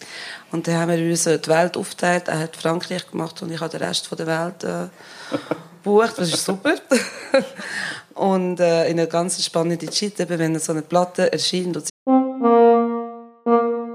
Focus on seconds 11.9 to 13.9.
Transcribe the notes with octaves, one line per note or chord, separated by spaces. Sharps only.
C4
A#3
A#3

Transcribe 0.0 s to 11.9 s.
Und dann haben wir uns die Welt aufgeteilt. Er hat Frankreich gemacht und ich habe den Rest der Welt äh, gebucht. Das ist super. und äh, in einer ganz spannenden Zeit, eben, wenn so eine Platte erscheint und es